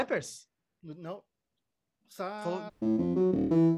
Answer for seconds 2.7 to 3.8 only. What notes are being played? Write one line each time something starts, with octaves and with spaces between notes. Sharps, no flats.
A2
F2
F#3
D#1
E3